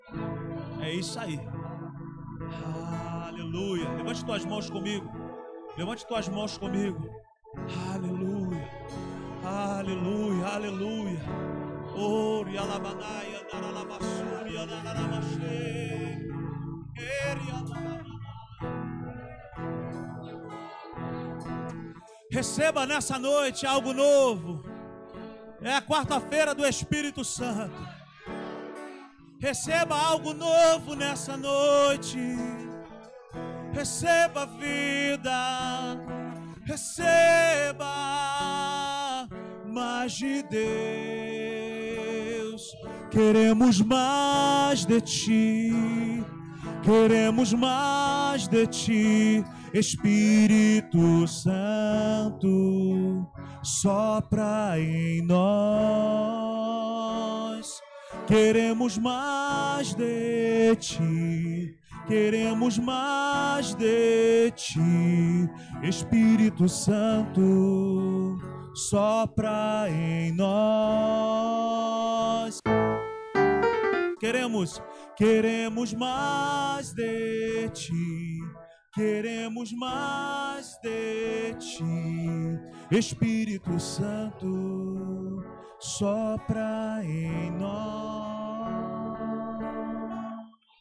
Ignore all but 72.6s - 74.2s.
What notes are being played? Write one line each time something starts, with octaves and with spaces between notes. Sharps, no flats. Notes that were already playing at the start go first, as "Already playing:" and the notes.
A1 A2 E3 A3 A4
D2 D3 G3 G4
A#4
A4
G4
F4